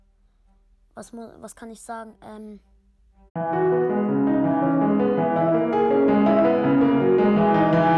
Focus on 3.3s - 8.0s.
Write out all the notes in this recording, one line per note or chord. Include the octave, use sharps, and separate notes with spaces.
E3
F#4
B3
G#3
C#3
D#4
E3
C#4
G#3
B3
E3
E4
A#3
G#4
C#4
G#3
E4
B3
C#3
A#3
F#3
G#3
E3
D#4
E3